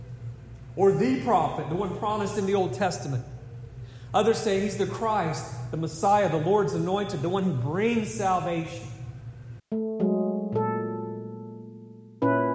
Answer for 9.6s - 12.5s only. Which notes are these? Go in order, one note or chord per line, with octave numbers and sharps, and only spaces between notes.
A3
F#3 G#3
A#2 A4
A#2 C#4 E4 B4